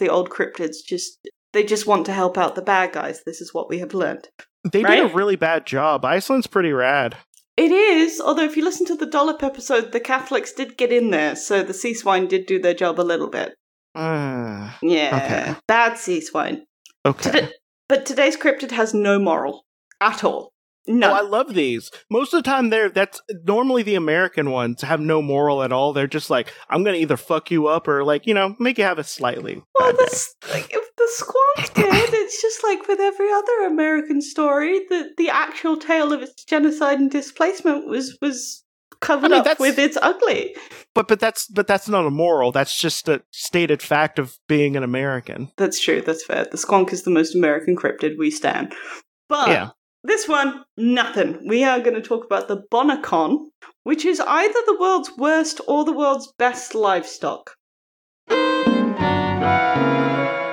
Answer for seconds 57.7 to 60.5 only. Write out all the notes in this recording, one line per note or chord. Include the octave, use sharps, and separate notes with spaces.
D#4 B4 C5
G3 G#3 A#3 C4 D4
G1 F#2 D4 F#4 A#5
E3 F5 F#5
C#3 A#3 C4
C#5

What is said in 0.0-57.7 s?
the old cryptids just They just want to help out the bad guys. This is what we have learned. They did a really bad job. Iceland's pretty rad. It is, although if you listen to the Dollop episode, the Catholics did get in there, so the sea swine did do their job a little bit. Uh, Yeah, Okay. bad sea swine. okay. Today- but today's cryptid has no moral at all. No. Oh, I love these. Most of the time, they're that's normally the American ones have no moral at all. They're just like, I'm gonna either fuck you up or like, you know, make you have a slightly. well, day. like, the squonk did, it's just like with every other American story, the, the actual tale of its genocide and displacement was, was covered I mean, up with its ugly. But but that's but that's not a moral. That's just a stated fact of being an American. That's true, that's fair. The squonk is the most American cryptid we stand. But Yeah. this one, nothing. We are going to talk about the Bonacon, which is either the world's worst or the world's best livestock.